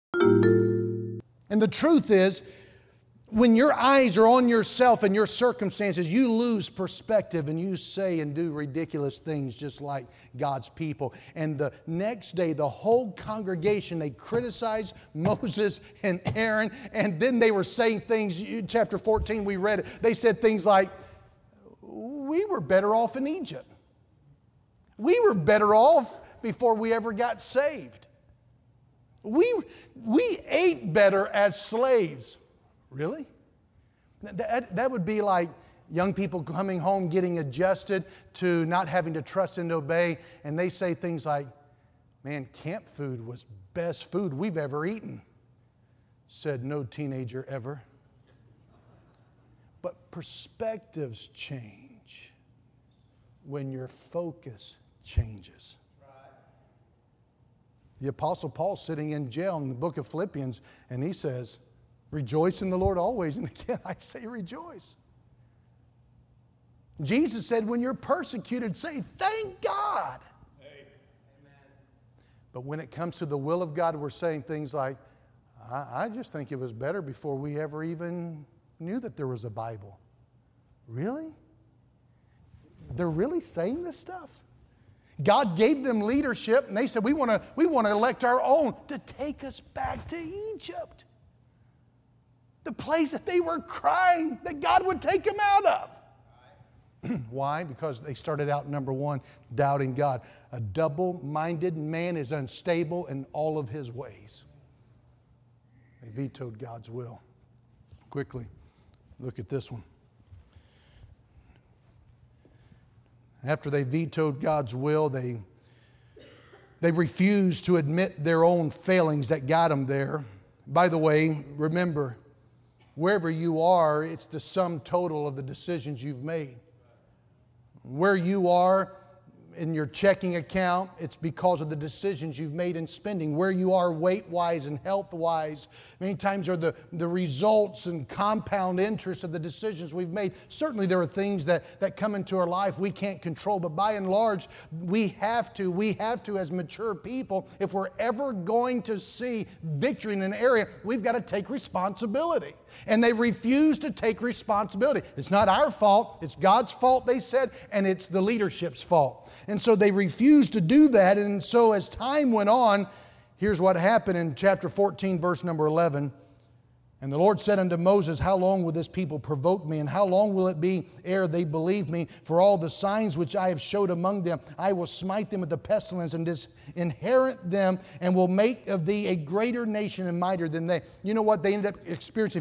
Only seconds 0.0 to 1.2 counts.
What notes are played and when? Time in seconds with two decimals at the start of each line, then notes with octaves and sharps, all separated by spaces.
0.14 F4
0.20 A2 G3 A#3 E4 G4
0.43 F4 A4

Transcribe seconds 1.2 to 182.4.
and the truth is, when your eyes are on yourself and your circumstances, you lose perspective and you say and do ridiculous things just like God's people. And the next day, the whole congregation, they criticized Moses and Aaron, and then they were saying things, chapter 14, we read it, they said things like, We were better off in Egypt. We were better off before we ever got saved. We, we ate better as slaves. Really? That, that would be like young people coming home getting adjusted to not having to trust and obey, and they say things like, Man, camp food was best food we've ever eaten, said no teenager ever. But perspectives change when your focus changes. The Apostle Paul sitting in jail in the book of Philippians, and he says, Rejoice in the Lord always. And again, I say rejoice. Jesus said, when you're persecuted, say, Thank God. Amen. But when it comes to the will of God, we're saying things like, I, I just think it was better before we ever even knew that there was a Bible. Really? They're really saying this stuff? God gave them leadership, and they said, We want to we want to elect our own to take us back to Egypt the place that they were crying that God would take them out of. Why? Because they started out, number one, doubting God. A double minded man is unstable in all of his ways. They vetoed God's will. Quickly, look at this one. After they vetoed God's will, they, they refused to admit their own failings that got them there. By the way, remember, Wherever you are, it's the sum total of the decisions you've made. Where you are, in your checking account, it's because of the decisions you've made in spending. Where you are weight wise and health wise, many times are the, the results and compound interest of the decisions we've made. Certainly, there are things that, that come into our life we can't control, but by and large, we have to. We have to, as mature people, if we're ever going to see victory in an area, we've got to take responsibility. And they refuse to take responsibility. It's not our fault, it's God's fault, they said, and it's the leadership's fault. And so they refused to do that. And so as time went on, here's what happened in chapter 14, verse number 11. And the Lord said unto Moses, How long will this people provoke me? And how long will it be ere they believe me? For all the signs which I have showed among them, I will smite them with the pestilence and disinherit them, and will make of thee a greater nation and mightier than they. You know what they ended up experiencing?